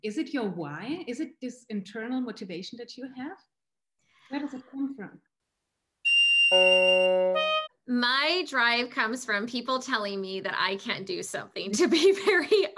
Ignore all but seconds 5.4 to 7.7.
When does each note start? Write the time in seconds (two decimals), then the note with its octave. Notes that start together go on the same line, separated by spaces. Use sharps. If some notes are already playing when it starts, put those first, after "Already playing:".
6.05 F7
6.52 F#3
7.34 D#5